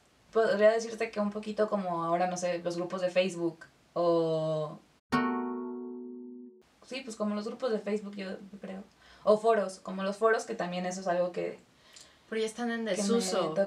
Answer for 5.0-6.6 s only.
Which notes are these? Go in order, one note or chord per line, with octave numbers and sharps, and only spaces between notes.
A3 B3 F#4 A#4